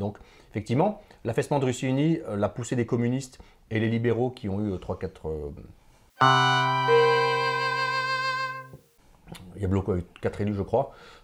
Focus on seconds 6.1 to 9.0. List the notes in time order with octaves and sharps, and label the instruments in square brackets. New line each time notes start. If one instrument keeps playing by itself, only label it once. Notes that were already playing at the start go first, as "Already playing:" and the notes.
[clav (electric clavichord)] C3 [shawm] F#5 [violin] G5 B5
[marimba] A#4 [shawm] C5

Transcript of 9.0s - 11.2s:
il y a bloqué 4 élus, je crois,